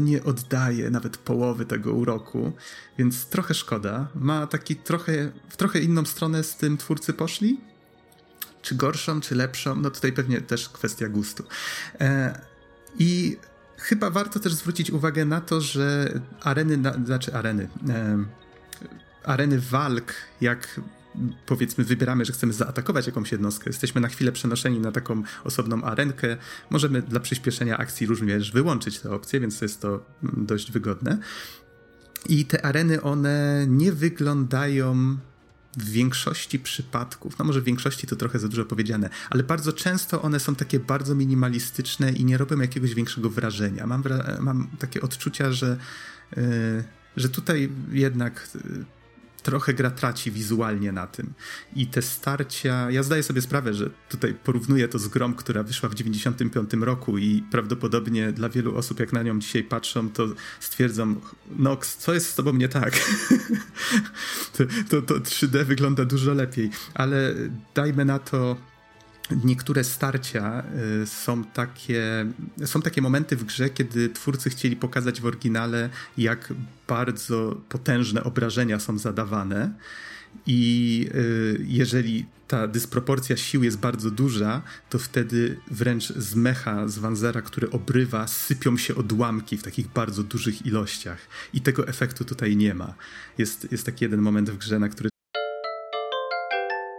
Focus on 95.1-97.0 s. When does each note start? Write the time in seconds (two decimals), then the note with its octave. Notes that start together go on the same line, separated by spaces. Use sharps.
95.35 A4 D5 F5 F6
95.64 E5 E6
95.93 A4 D5 F5 D6
96.12 C5 C6
96.31 F5 F6
96.51 G4 B4 F5 G5 G6
96.70 A5 A6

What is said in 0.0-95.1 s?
nie oddaje nawet połowy tego uroku, więc trochę szkoda. Ma taki trochę, w trochę inną stronę z tym twórcy poszli, czy gorszą, czy lepszą, no tutaj pewnie też kwestia gustu. I chyba warto też zwrócić uwagę na to, że areny, na, znaczy areny, e, areny walk, jak powiedzmy wybieramy, że chcemy zaatakować jakąś jednostkę, jesteśmy na chwilę przenoszeni na taką osobną arenkę, możemy dla przyspieszenia akcji również wyłączyć tę opcję, więc jest to dość wygodne. I te areny, one nie wyglądają w większości przypadków, no może w większości to trochę za dużo powiedziane, ale bardzo często one są takie bardzo minimalistyczne i nie robią jakiegoś większego wrażenia. Mam, mam takie odczucia, że, yy, że tutaj jednak yy, trochę gra traci wizualnie na tym. I te starcia, ja zdaję sobie sprawę, że tutaj porównuję to z grą, która wyszła w 95 roku i prawdopodobnie dla wielu osób, jak na nią dzisiaj patrzą, to stwierdzą, Nox, co jest z tobą nie tak? to, to, to 3D wygląda dużo lepiej, ale dajmy na to niektóre starcia y, są takie, są takie momenty w grze, kiedy twórcy chcieli pokazać w oryginale, jak bardzo potężne obrażenia są zadawane. I y, jeżeli ta dysproporcja sił jest bardzo duża, to wtedy wręcz z mecha, z Wanzera, który obrywa, sypią się odłamki w takich bardzo dużych ilościach. I tego efektu tutaj nie ma. Jest, jest taki jeden moment w grze, na który